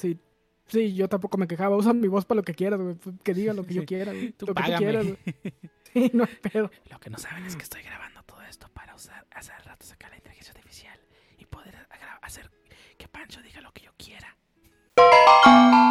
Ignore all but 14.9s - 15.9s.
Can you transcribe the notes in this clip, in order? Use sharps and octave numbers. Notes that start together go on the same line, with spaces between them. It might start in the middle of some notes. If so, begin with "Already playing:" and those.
B4 F5 C6
D#5 A#5 B5 C7
G5 A#5 C6 D6
B3 G5 G#5 C#6 F6 G7
A5 B5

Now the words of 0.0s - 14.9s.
y sí, yo tampoco me quejaba. Usa mi voz para lo que quieras, güey, que diga lo que yo quiera, güey, Tú lo que tú quieras. güey. Sí, no hay pedo. Lo que no saben es que estoy grabando todo esto para usar, hace rato sacar la inteligencia artificial y poder hacer que Pancho diga lo que yo quiera.